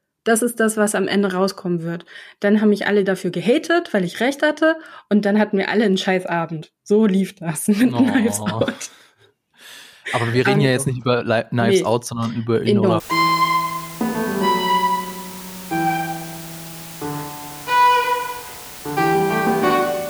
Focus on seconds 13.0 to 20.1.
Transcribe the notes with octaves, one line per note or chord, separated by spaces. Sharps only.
E3 C6
B3
A3
G3
F#3 B5
E3 G5
D3
B4
D3
E3 G4
G3
A3 G4
B3
D4 F#4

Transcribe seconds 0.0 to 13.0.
das ist das, was am Ende rauskommen wird. Dann haben mich alle dafür gehatet, weil ich recht hatte. Und dann hatten wir alle einen scheiß Abend. So lief das mit oh. Knives Out. Aber wir reden um, ja jetzt nicht über Knives nee, Out, sondern über Enola, Enola